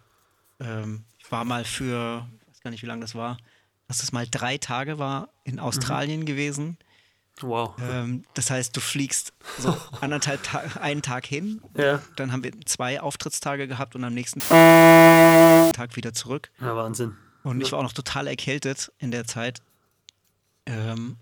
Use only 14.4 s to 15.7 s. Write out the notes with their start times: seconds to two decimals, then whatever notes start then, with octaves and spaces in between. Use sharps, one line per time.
14.52 E3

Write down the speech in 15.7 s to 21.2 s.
Tag wieder zurück. ja, Wahnsinn. Und ich war auch noch total erkältet in der Zeit. Ähm,